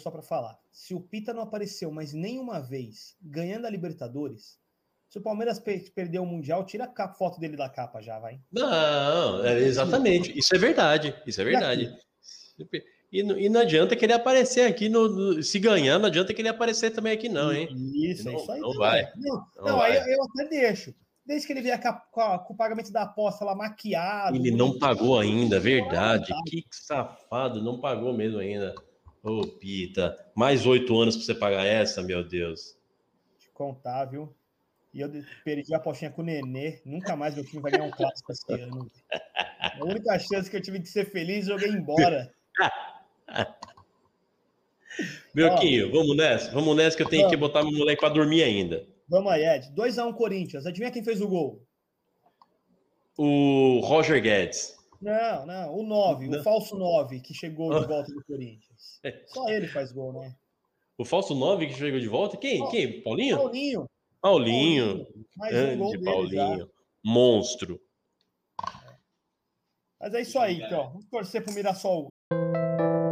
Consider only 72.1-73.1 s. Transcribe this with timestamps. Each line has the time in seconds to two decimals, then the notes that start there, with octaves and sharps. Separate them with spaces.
72.31 E3 C5
72.55 E5
72.79 E3 D5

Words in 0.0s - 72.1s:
só para falar. Se o Pita não apareceu mais nenhuma vez ganhando a Libertadores, se o Palmeiras pe- perder o Mundial, tira a capa- foto dele da capa já, vai. Não, é, exatamente. Isso é verdade. Isso é verdade. E, não- e não adianta que ele aparecer aqui no, no- Se ganhar, não adianta que ele aparecer também aqui, não, hein? Isso, é Não- isso aí. não também. vai. Não, Não não, vai. aí eu até deixo. Desde que ele vier com, a- com o pagamento da aposta lá maquiado. Ele não pagou ainda, verdade. Que safado, não pagou mesmo ainda. Ô, Pita, mais oito anos pra você pagar essa, meu Deus. Te contar, viu? E eu perdi a apostinha com o Nenê. Nunca mais meu time vai ganhar um clássico esse ano. A única chance que eu tive de ser feliz, joguei embora. Belquinho, vamos nessa? Vamos nessa que eu tenho que Vamos. botar meu moleque pra dormir ainda. Vamos aí, Ed. 2x1 Corinthians. Adivinha quem fez o gol? O Roger Guedes. Não, não. O 9, Não. o falso 9 que chegou de volta do Corinthians. Só ele faz gol, né? O falso 9 que chegou de volta? Quem? Ó, Quem? Paulinho? Paulinho. Paulinho. Mais um gol dele já. Paulinho. Monstro. Mas é isso aí, então. Vamos torcer pro Mirassol